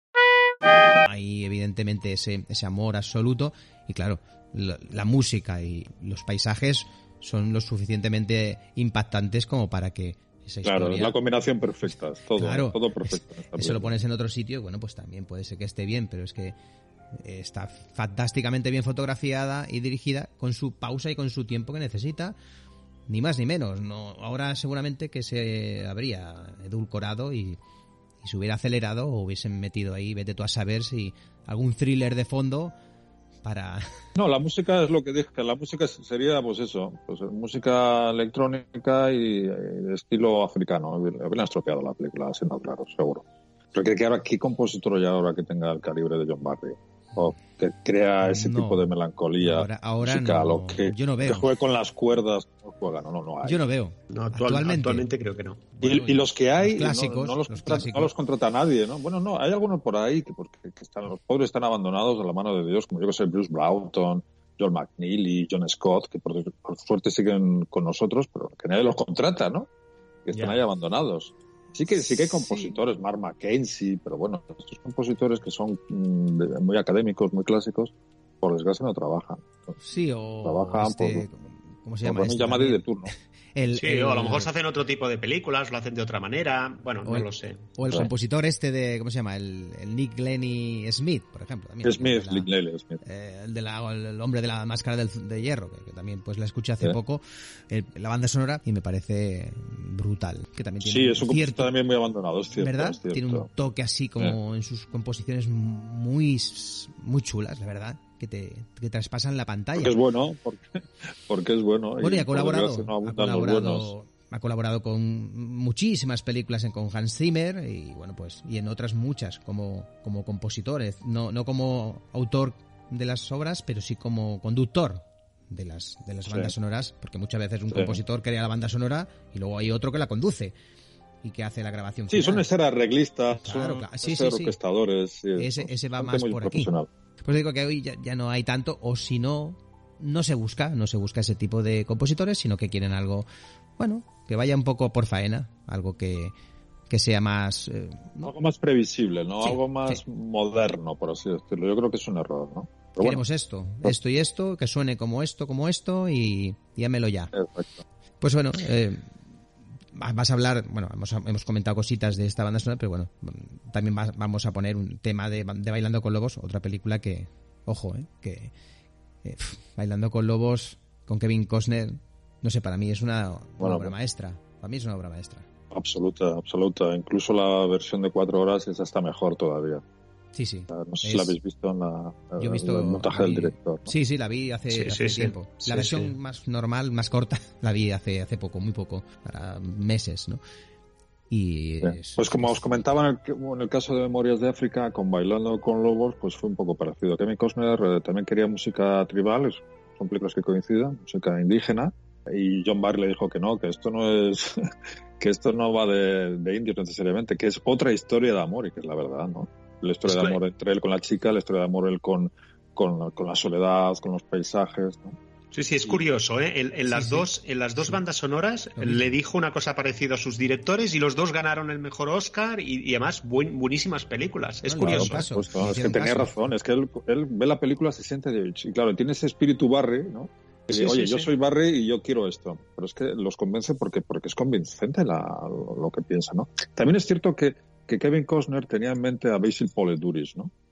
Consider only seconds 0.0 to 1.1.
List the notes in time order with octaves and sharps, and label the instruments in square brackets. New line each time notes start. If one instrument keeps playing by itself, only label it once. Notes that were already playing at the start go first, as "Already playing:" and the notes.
[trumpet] B4
[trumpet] G#4 [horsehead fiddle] D#5 G5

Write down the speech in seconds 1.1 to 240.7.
hay evidentemente ese, ese amor absoluto y claro, la música y los paisajes son lo suficientemente impactantes como para que esa Claro, es la combinación perfecta, todo, Claro, todo perfecto. Eso lo pones en otro sitio, bueno, pues también puede ser que esté bien, pero es que eh, está fantásticamente bien fotografiada y dirigida con su pausa y con su tiempo que necesita, ni más ni menos. No, ahora seguramente que se habría edulcorado y, y se hubiera acelerado o hubiesen metido ahí, vete tú a saber si algún thriller de fondo para No, la música es lo que dije, la música sería pues eso, pues música electrónica y, eh, estilo africano. Habrían estropeado la película, siendo claro, seguro. Porque que ahora, ¿qué compositor hay ahora que tenga el calibre de John Barry? O que crea ese No. tipo de melancolía Ahora- ahora musical, no. o que, Yo no veo. que juegue con las cuerdas, no juega, no, no, no hay. yo no veo. No, actual- actualmente. actualmente creo que no. Y, Bueno, y los que hay, los clásicos, no, no los, los contrata, clásicos. no los contrata nadie, ¿no? Bueno, no, hay algunos por ahí que, porque, que están, los pobres están abandonados a la mano de Dios, como yo que sé, Bruce Broughton, John McNeil John Scott, que por, por suerte siguen con nosotros, pero que nadie los contrata, ¿no? Que están ahí abandonados. Sí que, sí que hay Sí. compositores, Mark Mackenzie, pero bueno, estos compositores que son mm, muy académicos, muy clásicos, por desgracia no trabajan. Sí, o Trabajan este, por- ¿cómo se llama? este de turno. El, Sí, el- o a lo mejor se hacen otro tipo de películas, lo hacen de otra manera. Bueno, no el- lo sé. O el Sí. compositor este de, ¿cómo se llama? El, el Nick Lenny Smith, por ejemplo. También, Smith, Link Lele Smith. eh, el, de la- el hombre de la máscara del- de hierro, que, que también pues la escuché hace poco, el- la banda sonora, y me parece brutal. Que también tiene Sí, es un compositor cierto, también muy abandonado, es cierto. ¿verdad? es cierto. Tiene un toque así como en sus composiciones muy, muy chulas, la verdad, que te, que traspasan la pantalla. Porque es bueno, porque, porque es bueno. Bueno, y ha colaborado, no ha colaborado, ha colaborado con muchísimas películas en, con Hans Zimmer y bueno, pues, y en otras muchas como, como compositores, no, no como autor de las obras, pero sí como conductor de las, de las Sí. bandas sonoras, porque muchas veces un Sí. compositor crea la banda sonora y luego hay otro que la conduce y que hace la grabación. Sí, final. son ser arreglistas, Claro, son claro. Sí, ser sí, orquestadores. sí, Ese- ese va más por aquí. Pues digo que hoy ya, ya no hay tanto, o si no, no se busca, no se busca ese tipo de compositores, sino que quieren algo, bueno, que vaya un poco por faena, algo que, que sea más, eh, ¿no? Algo más previsible, ¿no? Sí, Algo más sí. moderno, por así decirlo. Yo creo que es un error, ¿no? Pero bueno, queremos esto, esto y esto, que suene como esto, como esto, y llámelo ya. exacto. Pues bueno, eh, vas a hablar, bueno, hemos, hemos comentado cositas de esta banda sonora, pero bueno, también va- vamos a poner un tema de, de Bailando con Lobos, otra película que, ojo, eh, que eh, Bailando con Lobos con Kevin Costner, no sé, para mí es una, una Bueno, obra pues- maestra. Para mí es una obra maestra. Absoluta, absoluta. Incluso la versión de cuatro horas es hasta mejor todavía. Sí, sí. No sé Es- si la habéis visto en la, Yo he visto el montaje del director. ¿no? Sí, sí, la vi hace, Sí, hace sí, sí. tiempo. Sí, La versión sí. más normal, más corta, la vi hace, hace poco, muy poco, para meses, ¿no? Y es- Pues como os comentaba en el, en el caso de Memorias de África, con Bailando con Lobos, pues fue un poco parecido. Kevin Costner eh, también quería música tribal, son películas que coinciden, música indígena, y John Barry le dijo que no, que esto no es, que esto no va de, de indios necesariamente, que es otra historia de amor, y que es la verdad, ¿no? La historia de que- amor entre él con la chica, la historia de amor él con, con, con la soledad, con los paisajes, ¿no? Sí, sí, es curioso, ¿eh? En, en Sí, las sí. dos, en las dos bandas sonoras le dijo una cosa parecida a sus directores y los dos ganaron el mejor Oscar y, y además buen- buenísimas películas. Es curioso. claro, caso, Pues, no, le es que tenía caso. razón, es que él, él ve la película, se siente de y claro, tiene ese espíritu Barry, ¿no? Dice, Oye, sí, yo sí. soy Barry y yo quiero esto. Pero es que los convence porque, porque es convincente la, lo que piensa, ¿no? También es cierto que, que Kevin Costner tenía en mente a Basil Poleduris, ¿no?